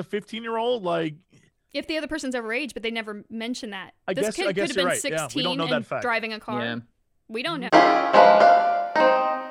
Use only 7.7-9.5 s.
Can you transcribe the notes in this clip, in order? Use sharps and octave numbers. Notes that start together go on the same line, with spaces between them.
C#4 E4 F4 G4 G#4
F3 G#3 D4 B4 F5
D5 F5
C4 D#4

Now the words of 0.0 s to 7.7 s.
a 15 year old, like if the other person's overage, but they never mention that. I this guess- kid I guess could have been right. Yeah, 16 we don't know that and fact. driving a car. Yeah. We don't Mhm.